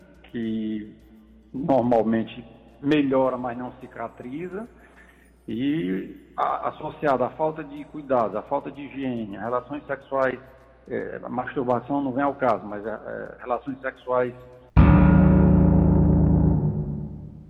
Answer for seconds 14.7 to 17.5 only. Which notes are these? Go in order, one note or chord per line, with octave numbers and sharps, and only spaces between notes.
G#1 D2 F#3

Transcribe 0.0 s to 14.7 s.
que normalmente melhora, mas não cicatriza, e a, associada à falta de cuidado, à falta de higiene, relações sexuais, é, masturbação não vem ao caso, mas é, é, relações sexuais